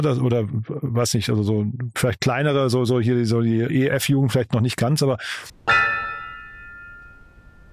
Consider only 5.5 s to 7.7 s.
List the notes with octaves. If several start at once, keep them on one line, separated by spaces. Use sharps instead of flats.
E6 F6 A6 B6 D#7